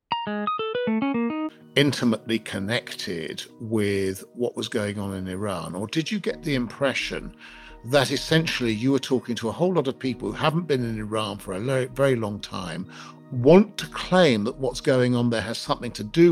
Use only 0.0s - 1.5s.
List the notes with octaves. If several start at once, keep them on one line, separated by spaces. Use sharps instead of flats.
A#5
G#3
D#6
A4
B4
A3
C#4
A#3
D#4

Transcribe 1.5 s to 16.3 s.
intimately connected with what was going on in Iran? Or did you get the impression that essentially you are talking to a whole lot of people who haven't been in Iran for a very long time, want to claim that what's going on there has something to do